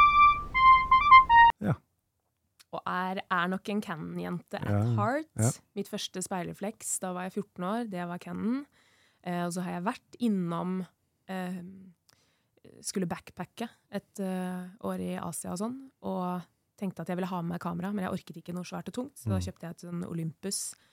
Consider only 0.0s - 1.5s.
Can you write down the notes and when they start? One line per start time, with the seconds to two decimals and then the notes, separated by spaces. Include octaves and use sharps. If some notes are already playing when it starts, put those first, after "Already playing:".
Already playing: D6
0.54 C6
0.91 C6
1.01 D6
1.11 C6
1.29 A#5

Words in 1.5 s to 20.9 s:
Ja. Og er, er nok en Canon-jente at Ja, heart. ja. Mitt første speilrefleks, da var jeg 14 år, det var Canon. Eh, og så har jeg vært innom eh, Skulle backpacke et eh, år i Asia og sånn. Og tenkte at jeg ville ha med meg kamera, men jeg orket ikke noe svært og tungt. Så da Mm. kjøpte jeg et sånn Olympus.